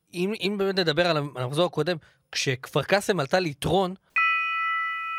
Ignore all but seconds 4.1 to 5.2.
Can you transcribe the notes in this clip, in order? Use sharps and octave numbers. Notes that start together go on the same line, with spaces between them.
E6 B6 D#7